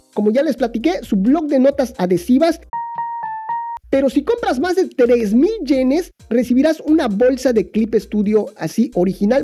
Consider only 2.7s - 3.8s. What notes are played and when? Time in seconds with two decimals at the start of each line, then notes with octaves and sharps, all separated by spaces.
2.73 A#5
2.98 A#5
3.23 A5
3.49 A#5